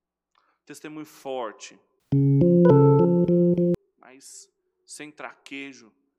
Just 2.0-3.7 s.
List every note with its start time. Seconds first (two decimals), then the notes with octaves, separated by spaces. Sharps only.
2.12 C#3
2.41 F3
2.65 B4
2.70 C#3 A4
2.99 F3
3.28 F3
3.58 F3